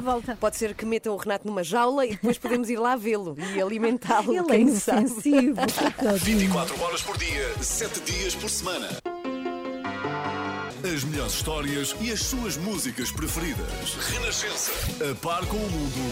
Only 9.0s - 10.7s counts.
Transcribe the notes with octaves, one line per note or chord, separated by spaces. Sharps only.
F4
C4
F4
C4
G2
D3
G2
G2